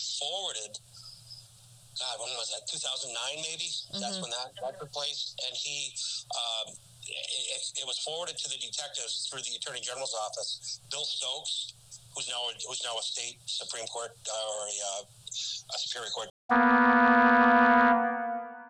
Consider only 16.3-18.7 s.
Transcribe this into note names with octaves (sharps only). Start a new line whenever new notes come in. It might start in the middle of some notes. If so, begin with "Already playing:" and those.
A#3 B3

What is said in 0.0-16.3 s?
forwarded. God, when was that? 2009, maybe. Mm-hmm. That's when that, that took place. And he, um, it, it, was forwarded to the detectives through the Attorney General's office. Bill Stokes, who's now who's now a state Supreme Court uh, or a, uh, a, Superior Court